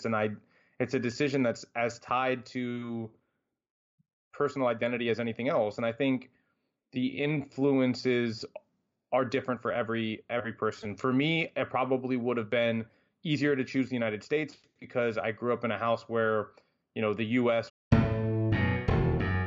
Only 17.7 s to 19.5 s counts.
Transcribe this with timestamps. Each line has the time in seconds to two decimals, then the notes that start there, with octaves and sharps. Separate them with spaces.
17.92 A2 A3
18.52 F#2 B2
18.88 E1 D#2
19.20 F#2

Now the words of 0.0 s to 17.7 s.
an I it's a decision that's as tied to personal identity as anything else. And I think the influences are different for every every person. For me, it probably would have been easier to choose the United States because I grew up in a house where you know the U.S.